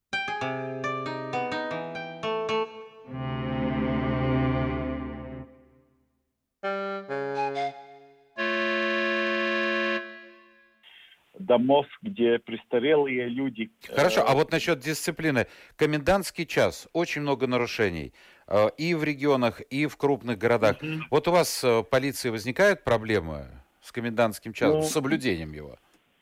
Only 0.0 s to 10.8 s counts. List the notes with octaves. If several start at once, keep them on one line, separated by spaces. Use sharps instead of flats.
G5
G#4
C3
D5
D#4
B3
D#4
E3
G5
A3
A3
D2 C3
G3
C#3
G#5
F5
A3 F4 C#5